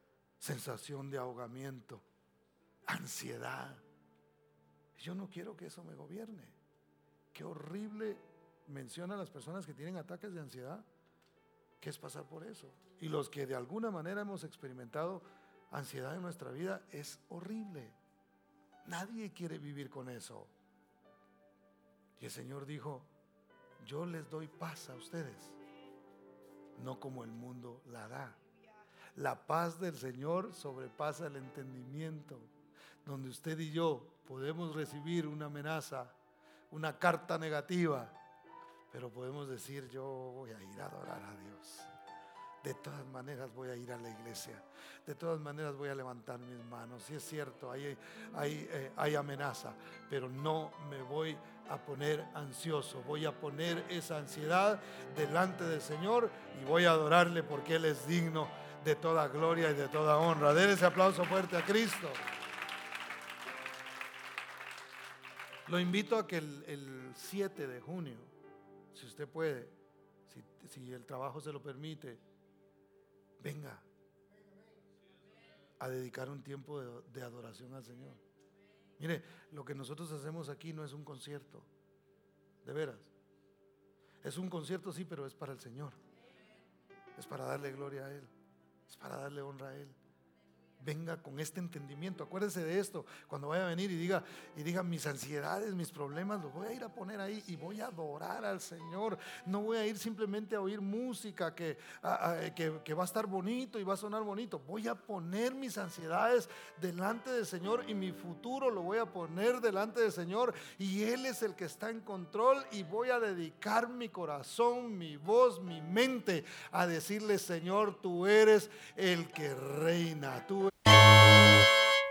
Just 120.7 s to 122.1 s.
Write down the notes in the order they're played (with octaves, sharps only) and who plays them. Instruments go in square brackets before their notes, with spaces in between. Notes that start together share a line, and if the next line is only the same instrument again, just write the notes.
[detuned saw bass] G#2 [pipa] A3 [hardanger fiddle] C#5 C6